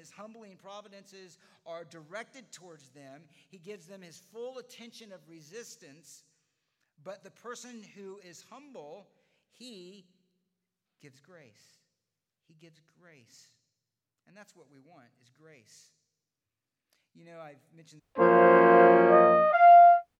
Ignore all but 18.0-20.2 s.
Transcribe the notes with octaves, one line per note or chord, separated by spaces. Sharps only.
F#2 F3 A#3 C#4 C5
D#5
F5